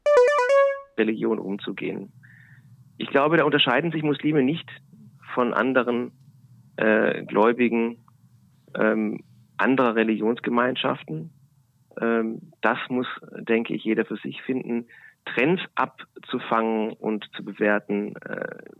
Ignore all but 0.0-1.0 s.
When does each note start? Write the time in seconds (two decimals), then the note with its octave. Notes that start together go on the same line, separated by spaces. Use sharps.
0.06 D5
0.17 B4
0.28 D5
0.38 B4
0.49 C#5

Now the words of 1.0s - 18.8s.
Religion umzugehen. Ich glaube, da unterscheiden sich Muslime nicht von anderen äh, Gläubigen ähm, anderer Religionsgemeinschaften. Ähm, das muss, denke ich, jeder für sich finden. Trends abzufangen und zu bewerten, äh,